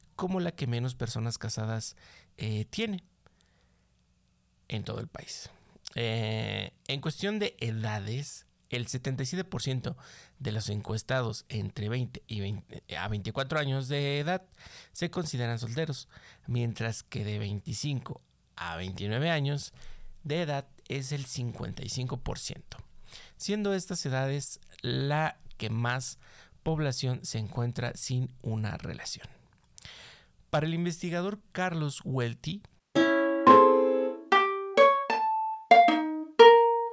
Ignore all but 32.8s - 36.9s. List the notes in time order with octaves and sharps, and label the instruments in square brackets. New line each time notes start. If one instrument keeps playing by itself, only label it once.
[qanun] C#4 E4
[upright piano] C4 G#4 A4 [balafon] C6
[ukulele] G4
C#5
A5
F5
D#4
A#4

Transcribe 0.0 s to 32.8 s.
como la que menos personas casadas eh, tiene en todo el país. Eh, en cuestión de edades, el 77% de los encuestados entre 20 y 20, a 24 años de edad se consideran solteros, mientras que de 25 a 29 años de edad es el 55%, siendo estas edades la que más población se encuentra sin una relación. Para el investigador Carlos Welty,